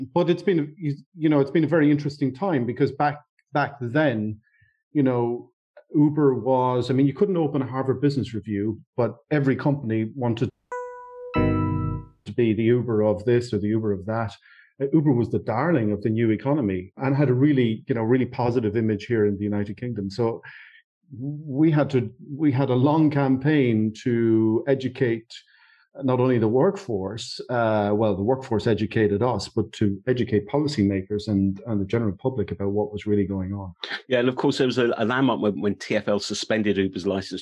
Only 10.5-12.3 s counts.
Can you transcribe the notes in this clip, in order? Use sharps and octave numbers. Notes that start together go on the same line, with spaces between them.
B4
G1 B2 D#3 B5 E6